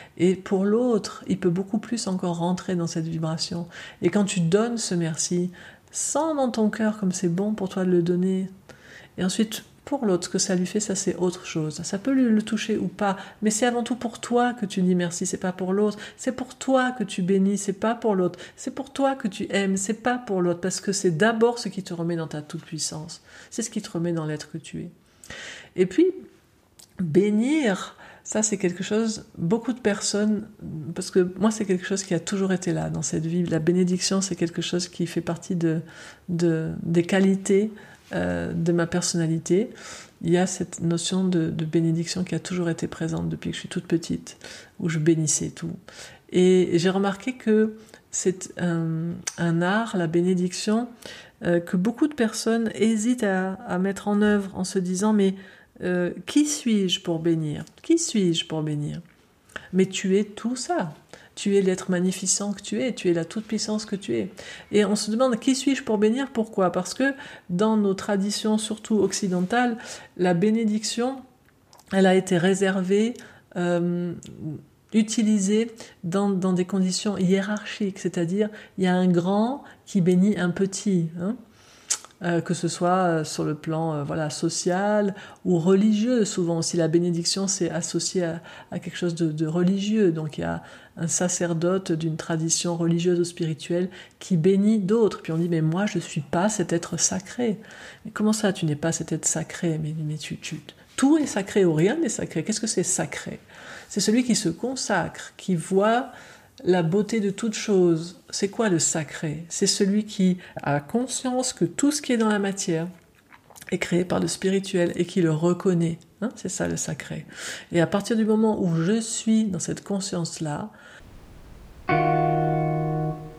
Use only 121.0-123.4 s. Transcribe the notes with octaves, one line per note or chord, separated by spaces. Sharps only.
D#3 F4 F#4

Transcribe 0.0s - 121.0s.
Et pour l'autre, il peut beaucoup plus encore rentrer dans cette vibration. Et quand tu donnes ce merci, sens dans ton cœur comme c'est bon pour toi de le donner, et ensuite, pour l'autre, ce que ça lui fait, ça c'est autre chose. Ça peut lui le toucher ou pas, mais c'est avant tout pour toi que tu dis merci, c'est pas pour l'autre. C'est pour toi que tu bénis, c'est pas pour l'autre. C'est pour toi que tu aimes, c'est pas pour l'autre, parce que c'est d'abord ce qui te remet dans ta toute puissance. C'est ce qui te remet dans l'être que tu es. Et puis, bénir, ça c'est quelque chose, beaucoup de personnes, parce que moi c'est quelque chose qui a toujours été là dans cette vie. La bénédiction c'est quelque chose qui fait partie de des qualités euh, de ma personnalité, il y a cette notion de, bénédiction qui a toujours été présente depuis que je suis toute petite, où je bénissais tout. Et j'ai remarqué que c'est un, art, la bénédiction, euh, que beaucoup de personnes hésitent à, mettre en œuvre en se disant mais euh, qui suis-je pour bénir? Qui suis-je pour bénir? Mais tu es tout ça tu es l'être magnificent que tu es, tu es la toute-puissance que tu es. Et on se demande qui suis-je pour bénir? Pourquoi? Parce que dans nos traditions, surtout occidentales, la bénédiction, elle a été réservée, euh, utilisée dans, des conditions hiérarchiques, c'est-à-dire il y a un grand qui bénit un petit. Hein euh, que ce soit euh, sur le plan euh, voilà social ou religieux. Souvent aussi la bénédiction c'est associé à, quelque chose de, religieux. Donc il y a un sacerdote d'une tradition religieuse ou spirituelle qui bénit d'autres. Puis on dit mais moi je suis pas cet être sacré. Mais comment ça tu n'es pas cet être sacré? Mais, mais tu, tu, tout est sacré ou rien n'est sacré. Qu'est-ce que c'est sacré? C'est celui qui se consacre, qui voit la beauté de toute chose. C'est quoi le sacré? C'est celui qui a conscience que tout ce qui est dans la matière est créé par le spirituel et qui le reconnaît. Hein, c'est ça le sacré. Et à partir du moment où je suis dans cette conscience-là,